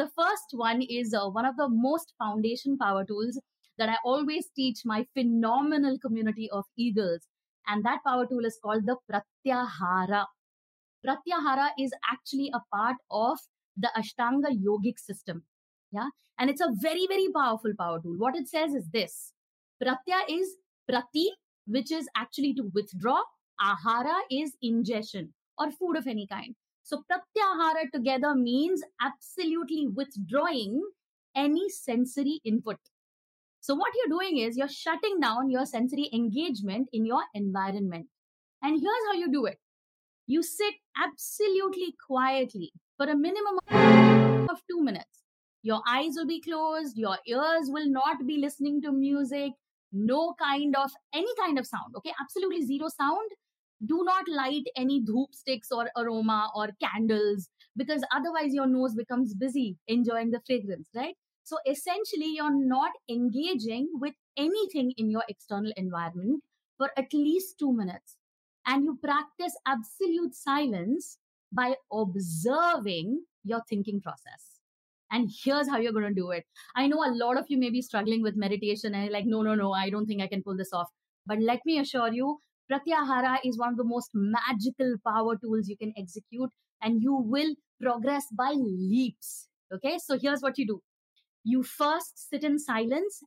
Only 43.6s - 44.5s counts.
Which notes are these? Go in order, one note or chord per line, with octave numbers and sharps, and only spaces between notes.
C3 F#3 A3 G#4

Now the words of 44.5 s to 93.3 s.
of two minutes. Your eyes will be closed. Your ears will not be listening to music. No kind of, any kind of sound. Okay. Absolutely zero sound. Do not light any dhoop sticks or aroma or candles because otherwise your nose becomes busy enjoying the fragrance, right? So essentially, you're not engaging with anything in your external environment for at least two minutes. And you practice absolute silence by observing your thinking process. And here's how you're going to do it. I know a lot of you may be struggling with meditation and like, no, no, no, I don't think I can pull this off. But let me assure you, Pratyahara is one of the most magical power tools you can execute and you will progress by leaps. Okay. So here's what you do. You first sit in silence